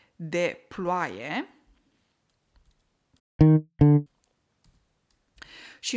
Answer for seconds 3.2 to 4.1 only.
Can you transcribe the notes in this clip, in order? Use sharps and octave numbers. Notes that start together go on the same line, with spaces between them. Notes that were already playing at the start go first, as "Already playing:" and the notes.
D#3
D3